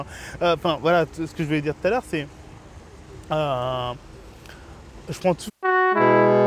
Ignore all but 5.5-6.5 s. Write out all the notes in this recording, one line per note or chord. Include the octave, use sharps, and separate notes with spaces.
F#4
B2 G#3 E4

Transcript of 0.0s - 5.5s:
hein. Euh, Enfin, voilà, ce que je voulais dire tout à l'heure, c'est. euh, je prends